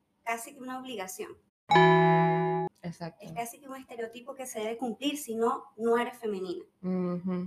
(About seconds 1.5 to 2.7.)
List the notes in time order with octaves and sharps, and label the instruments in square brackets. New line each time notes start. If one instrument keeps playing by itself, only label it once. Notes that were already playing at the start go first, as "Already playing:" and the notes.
[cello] E3 [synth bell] F#4 G#5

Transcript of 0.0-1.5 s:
casi que una obligación?